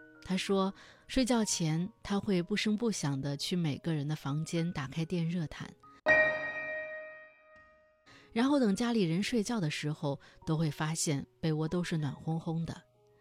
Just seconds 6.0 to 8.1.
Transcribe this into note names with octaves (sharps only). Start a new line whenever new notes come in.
D#5 A#6 D7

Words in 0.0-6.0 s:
他说，睡觉前他会不声不响地去每个人的房间打开电热毯，